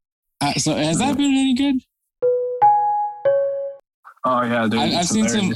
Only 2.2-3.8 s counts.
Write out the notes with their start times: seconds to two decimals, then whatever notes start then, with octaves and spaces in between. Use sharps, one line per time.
2.22 B4
2.62 G#5
3.25 C#5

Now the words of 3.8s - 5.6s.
Oh yeah, dude, I, I've seen some.